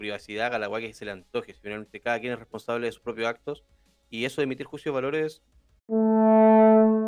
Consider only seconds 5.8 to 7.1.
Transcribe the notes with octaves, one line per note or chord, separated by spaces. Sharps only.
A3